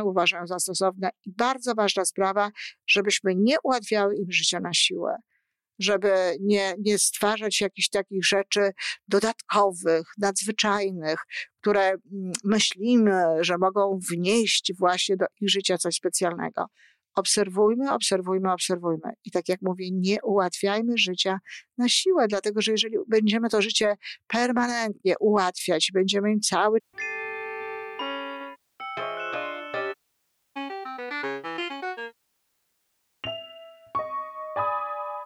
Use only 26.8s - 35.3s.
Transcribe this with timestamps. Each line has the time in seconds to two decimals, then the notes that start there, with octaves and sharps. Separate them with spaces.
26.98 G4 A4 A6 C7 D#7
27.99 C#4 B5
28.80 G5 E6 C#7
28.97 F3 G#4 C#5 D#5 E5 G7
29.17 F#6 E7
29.33 D4 F4 D#5 A5 C6
29.74 C#4 G4 D#5 A6
30.56 C#4
30.70 G4
30.85 C4
30.98 B3
31.11 D4
31.23 C#3
31.44 E3
31.58 F4
31.70 C#4
31.82 F#4
31.97 A#3
33.24 E5 F7
33.95 D#5 C#6
34.56 D5 G#5 B5 D#6